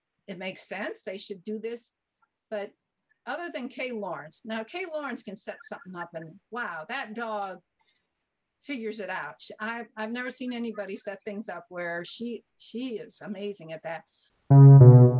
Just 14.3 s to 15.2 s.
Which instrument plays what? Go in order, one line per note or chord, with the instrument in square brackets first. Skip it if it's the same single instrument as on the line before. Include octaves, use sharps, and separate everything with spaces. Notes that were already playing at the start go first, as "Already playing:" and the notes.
[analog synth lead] C#3
B2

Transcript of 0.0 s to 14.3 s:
it makes sense. They should do this. But other than Kay Laurence now Kay Laurence can set something up and wow that dog figures it out. I, I've never seen anybody set things up where she she is amazing at that.